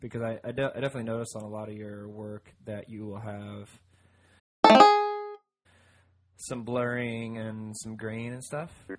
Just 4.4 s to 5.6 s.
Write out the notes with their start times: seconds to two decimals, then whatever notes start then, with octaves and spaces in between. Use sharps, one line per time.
4.64 A4
4.70 A3
4.75 C4
4.80 G#4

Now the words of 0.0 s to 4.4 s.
Because I, I, de- I definitely notice on a lot of your work that you will have